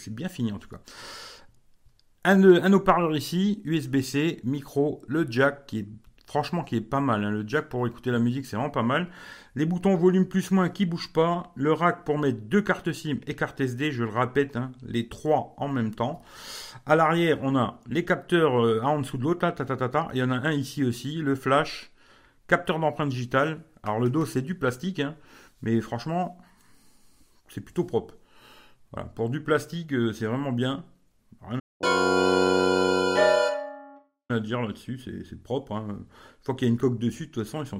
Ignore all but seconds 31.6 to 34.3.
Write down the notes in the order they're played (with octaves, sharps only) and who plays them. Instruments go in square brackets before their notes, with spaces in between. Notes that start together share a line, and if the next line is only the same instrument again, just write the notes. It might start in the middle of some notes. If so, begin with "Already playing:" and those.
[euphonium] F#2 [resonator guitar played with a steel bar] F4 C#5 [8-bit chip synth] B4 B5 F6
[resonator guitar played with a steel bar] C#4 D5 D#5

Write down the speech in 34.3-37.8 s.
à dire là-dessus, c'est propre. Hein. Une fois qu'il y a une coque dessus, de toute façon, ils sont